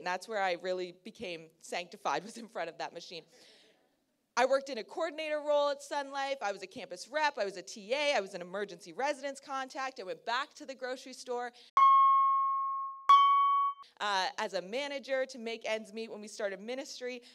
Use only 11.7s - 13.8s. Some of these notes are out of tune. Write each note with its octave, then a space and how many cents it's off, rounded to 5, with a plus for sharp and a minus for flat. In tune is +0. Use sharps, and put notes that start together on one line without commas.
C#6 -35
C#6 +15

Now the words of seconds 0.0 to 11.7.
That's where I really became sanctified, was in front of that machine. I worked in a coordinator role at Sun Life. I was a campus rep. I was a TA. I was an emergency residence contact. I went back to the grocery store